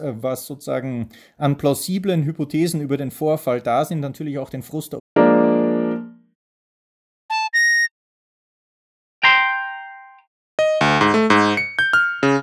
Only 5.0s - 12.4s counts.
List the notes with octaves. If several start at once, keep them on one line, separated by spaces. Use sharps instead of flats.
F3 G#3 A#3 D4 A#4
A5
A#6
G5 A#5 C6
D#5
D2
G#2
A3
G#2
C#7
G6
F6
C#3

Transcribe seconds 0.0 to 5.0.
was sozusagen an plausiblen Hypothesen über den Vorfall da sind, natürlich auch den Frust der